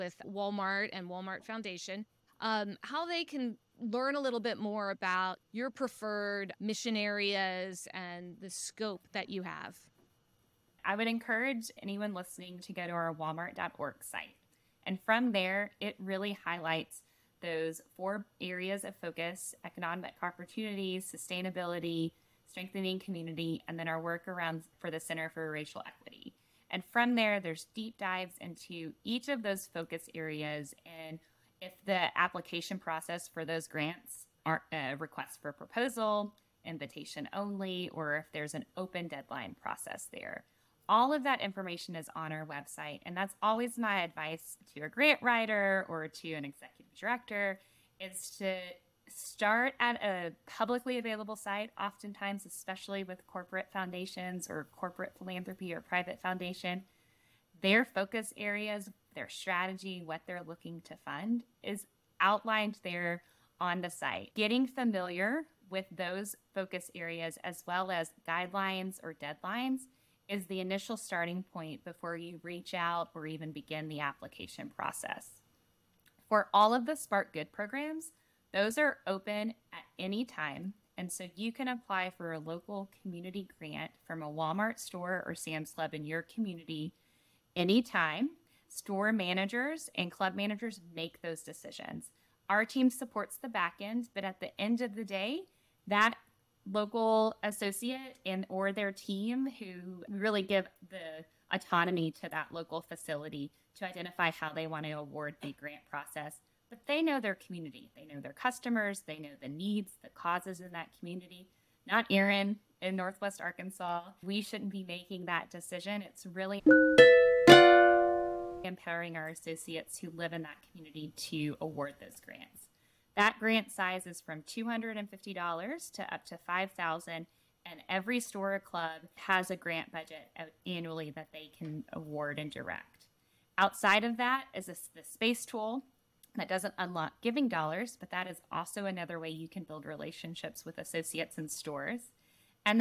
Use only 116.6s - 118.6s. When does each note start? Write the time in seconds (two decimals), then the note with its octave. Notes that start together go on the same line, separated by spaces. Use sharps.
116.66 D#4 C5 F#6
116.98 B4 E5 A6
117.47 F4 D5 F#5